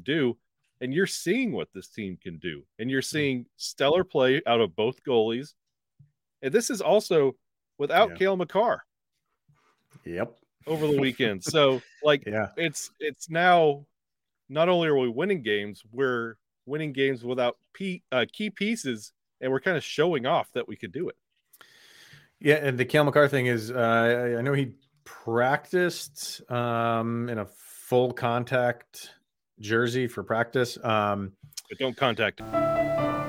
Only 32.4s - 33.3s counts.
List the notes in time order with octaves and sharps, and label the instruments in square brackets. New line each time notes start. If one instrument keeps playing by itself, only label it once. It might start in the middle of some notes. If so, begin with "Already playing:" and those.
Already playing: [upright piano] A2
D3 E4 E5
D3 E4 E5
F1 D4 D5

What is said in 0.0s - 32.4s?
do and you're seeing what this team can do and you're seeing stellar play out of both goalies and this is also without yeah. Cale Makar. Yep. Over the weekend. so like yeah. it's it's now not only are we winning games, we're winning games without p- uh, key pieces and we're kind of showing off that we could do it. Yeah, and the Cale Makar thing is, uh, I know he practiced um, in a full contact jersey for practice. Um, but don't contact